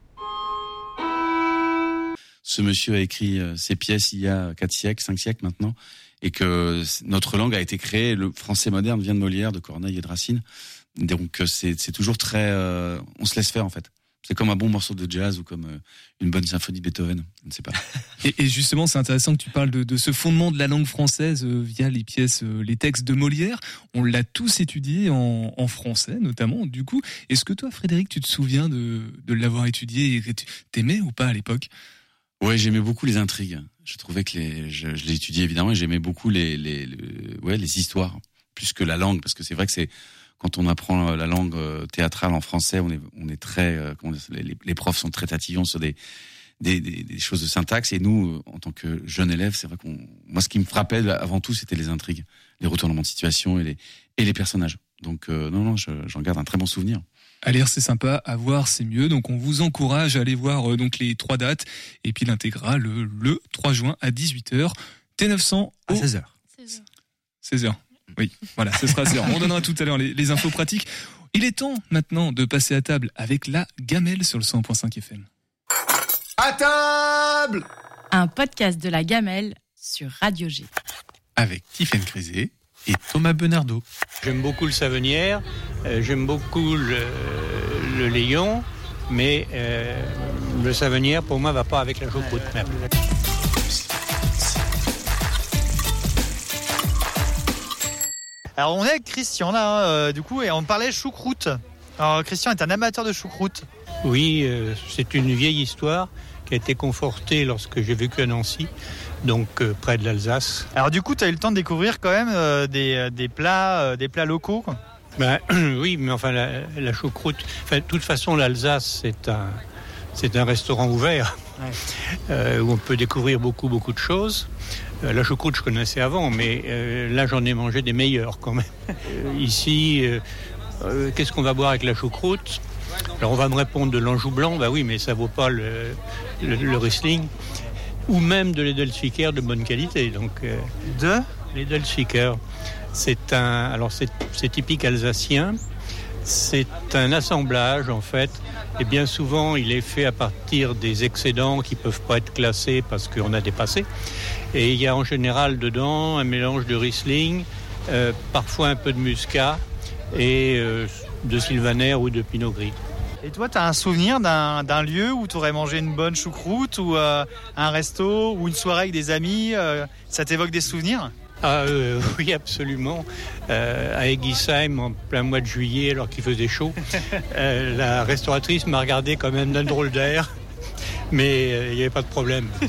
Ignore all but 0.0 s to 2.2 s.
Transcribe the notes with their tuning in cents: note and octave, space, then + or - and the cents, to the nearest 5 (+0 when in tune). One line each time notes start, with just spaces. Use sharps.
G#4 +10 C6 +30
E4 +0 G5 -45